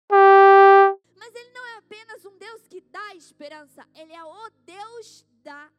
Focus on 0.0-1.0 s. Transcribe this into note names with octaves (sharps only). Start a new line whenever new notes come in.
G4